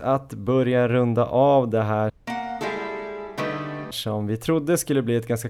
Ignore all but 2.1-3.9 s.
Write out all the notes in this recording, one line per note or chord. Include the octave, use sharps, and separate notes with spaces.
A#3 F#5
G3 G#3 E4 G#4 A4
D3 G3 A3 D#4 B4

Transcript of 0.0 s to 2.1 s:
att börja runda av det här